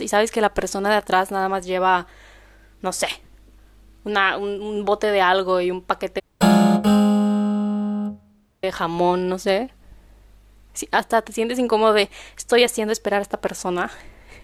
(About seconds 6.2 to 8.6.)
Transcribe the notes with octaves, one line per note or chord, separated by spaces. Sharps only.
F3 F#3 G#3 D4 F4 G#4
G#3 C4